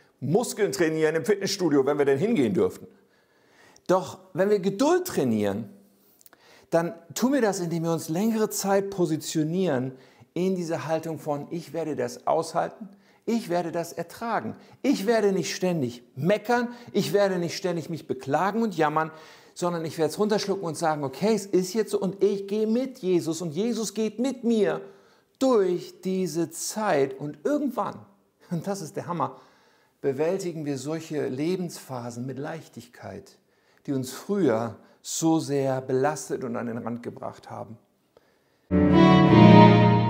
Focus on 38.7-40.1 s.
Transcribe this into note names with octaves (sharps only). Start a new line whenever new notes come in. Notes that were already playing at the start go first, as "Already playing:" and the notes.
Already playing: F2 D3 F#3
E4 F#4
A#2 F3 G#3 D#4 F4